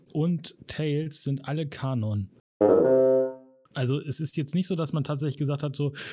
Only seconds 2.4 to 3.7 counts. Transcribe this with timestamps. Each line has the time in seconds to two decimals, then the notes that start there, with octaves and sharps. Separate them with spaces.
2.61 G#2
2.68 F#2
2.76 E2
2.84 C3